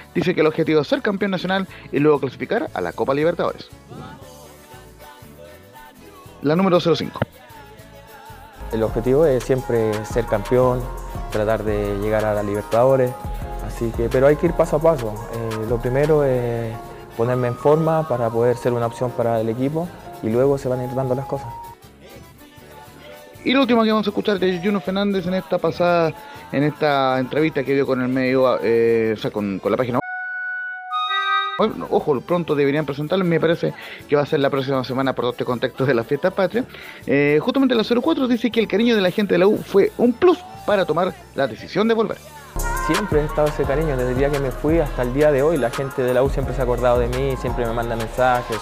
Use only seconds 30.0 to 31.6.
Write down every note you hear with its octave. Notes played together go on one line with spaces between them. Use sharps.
F#5
D#6
G4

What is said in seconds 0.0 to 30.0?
dice que el objetivo es ser campeón nacional y luego clasificar a la Copa Libertadores. La número 05. El objetivo es siempre ser campeón, tratar de llegar a la Libertadores, así que, pero hay que ir paso a paso. Eh, lo primero es ponerme en forma para poder ser una opción para el equipo y luego se van a ir dando las cosas. Y lo último que vamos a escuchar de Juno Fernández en esta pasada, en esta entrevista que dio con el medio, eh, o sea, con, con la página